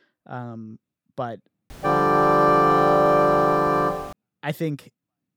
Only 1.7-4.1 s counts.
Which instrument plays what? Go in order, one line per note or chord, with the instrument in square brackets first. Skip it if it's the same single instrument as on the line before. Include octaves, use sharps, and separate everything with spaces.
[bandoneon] D3 F3 G3 D5 G5